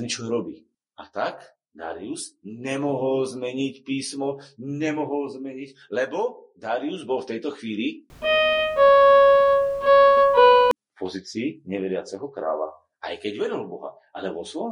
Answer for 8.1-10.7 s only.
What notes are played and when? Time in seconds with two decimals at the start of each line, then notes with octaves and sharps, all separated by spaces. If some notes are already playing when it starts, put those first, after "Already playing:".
8.24 D#5
8.77 C#5
9.82 C#5
10.35 B4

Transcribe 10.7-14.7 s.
v pozícii neveriaceho kráľa. Aj keď veril Boha, ale vo svojom